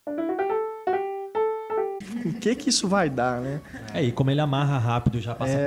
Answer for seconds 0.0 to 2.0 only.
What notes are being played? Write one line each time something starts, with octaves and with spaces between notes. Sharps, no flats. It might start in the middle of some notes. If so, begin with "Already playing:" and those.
D4
E4
F#4
G4
A4
F#4
G4
A4
A4
G4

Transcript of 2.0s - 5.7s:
o que que isso vai dar, né? É, e como ele amarra rápido e já passa É.